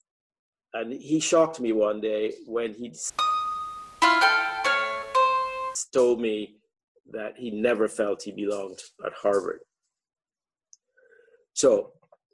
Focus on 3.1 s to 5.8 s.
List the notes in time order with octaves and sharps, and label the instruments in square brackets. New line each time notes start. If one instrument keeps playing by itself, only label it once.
[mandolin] D#6
E4 F4 F6
A4 G5 F6
A3 C#5 F6
C5